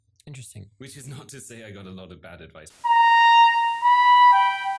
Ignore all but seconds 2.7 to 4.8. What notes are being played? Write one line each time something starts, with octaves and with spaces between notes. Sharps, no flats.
A#5
B5
G5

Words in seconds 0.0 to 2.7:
Interesting. Which is not to say I got a lot of bad advice